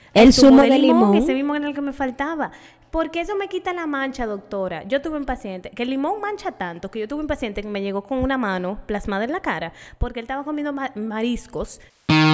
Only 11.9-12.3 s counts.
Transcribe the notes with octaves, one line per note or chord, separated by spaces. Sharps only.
D#3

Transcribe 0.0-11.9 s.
El zumo de limón. Ese mismo era el que me faltaba. Porque eso me quita la mancha, doctora. Yo tuve un paciente, que el limón mancha tanto, que yo tuve un paciente que me llegó con una mano plasmada en la cara, porque él estaba comiendo ma- mariscos,